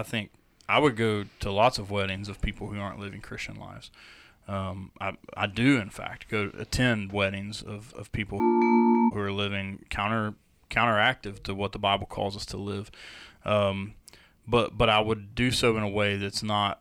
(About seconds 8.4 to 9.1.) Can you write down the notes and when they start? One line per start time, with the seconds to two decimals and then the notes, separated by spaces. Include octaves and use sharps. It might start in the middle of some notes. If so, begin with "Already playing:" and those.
Already playing: A#3 D4 F4 A5
8.62 A#3
8.95 A#3